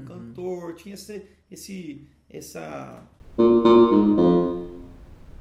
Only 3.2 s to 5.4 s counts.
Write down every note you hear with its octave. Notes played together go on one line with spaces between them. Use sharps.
A#2
A#2
G#2
F2